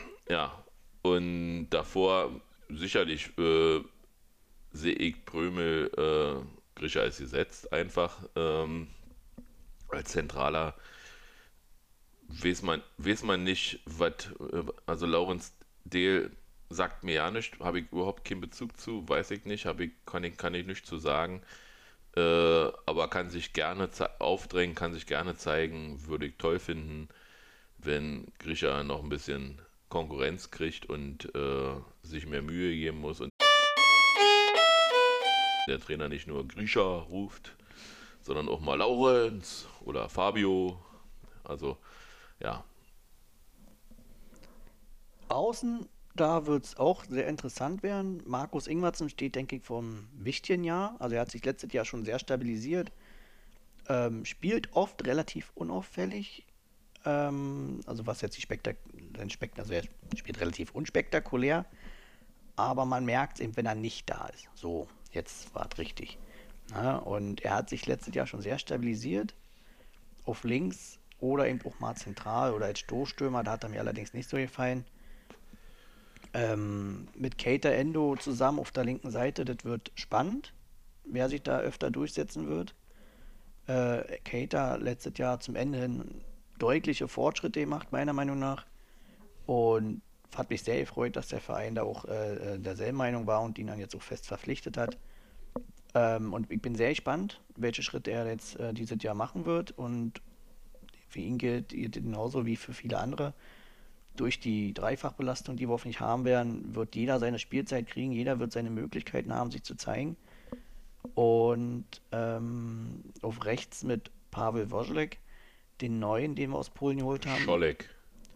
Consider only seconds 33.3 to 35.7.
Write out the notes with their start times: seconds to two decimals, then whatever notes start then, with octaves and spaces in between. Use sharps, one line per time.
33.40 D5
33.77 C#6
34.18 G#4
34.56 E5
34.92 B4
35.23 G5